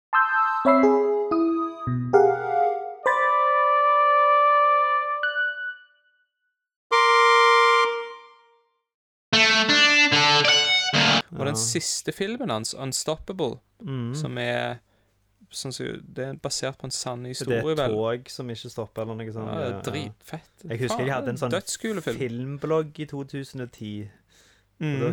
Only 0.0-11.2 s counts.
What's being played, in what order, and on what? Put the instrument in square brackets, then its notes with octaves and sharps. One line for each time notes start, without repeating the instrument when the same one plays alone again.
[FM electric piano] A5 C6 D#6 E6 G6
C4 C#5 E5 B5 E6 C7
G#4
E4 D#6
B2
G4 G#4 A#4 F5 F#5
[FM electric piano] C5 B5 A6 [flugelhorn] D5
[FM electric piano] F#6
[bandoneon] A#4 C6 D6
[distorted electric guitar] A3
D4
D3 A4
D5 F#5
D2 A#2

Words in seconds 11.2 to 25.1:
Og Ja. den siste filmen hans, 'Unstoppable', Mm. som er sånn som, Det er basert på en sann det er historie, et vel. tog som ikke stopper, eller noe sånt. Ja, det er dritfett. Jeg husker jeg hadde en sånn Dødskulefilm. Filmblogg i 2010. Og da Mm.